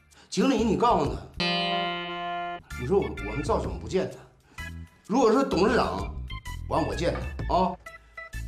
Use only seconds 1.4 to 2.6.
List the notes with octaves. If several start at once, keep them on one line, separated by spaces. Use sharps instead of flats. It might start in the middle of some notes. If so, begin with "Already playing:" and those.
Already playing: F3 G3
F4
F4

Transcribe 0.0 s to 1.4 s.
经理，你告诉他，